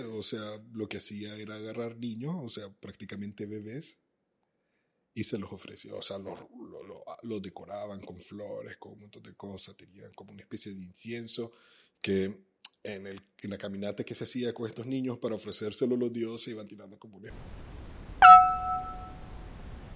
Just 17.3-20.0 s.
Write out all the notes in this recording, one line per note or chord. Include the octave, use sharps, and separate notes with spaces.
F#5 E6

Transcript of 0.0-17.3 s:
o sea, lo que hacía era agarrar niños, o sea, prácticamente bebés, y se los ofrecía, o sea, los, los, los- los decoraban con flores, con un montón de cosas, tenían como una especie de incienso que en, el, en la caminata que se hacía con estos niños para ofrecérselo a los dioses iban tirando como una